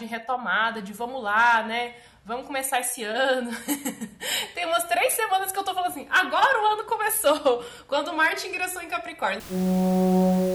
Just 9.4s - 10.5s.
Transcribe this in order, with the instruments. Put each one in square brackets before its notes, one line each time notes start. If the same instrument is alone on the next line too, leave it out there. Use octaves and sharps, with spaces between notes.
[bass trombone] F#3